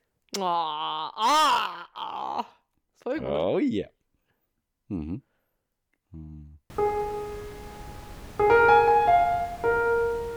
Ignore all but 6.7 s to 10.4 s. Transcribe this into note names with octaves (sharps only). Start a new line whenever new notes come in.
G#4
G#4
A#4
G#5
G#5
F5
A#4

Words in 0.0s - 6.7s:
Oh, ah, ah. Voll gut. Oh yeah. Mhm. Hm.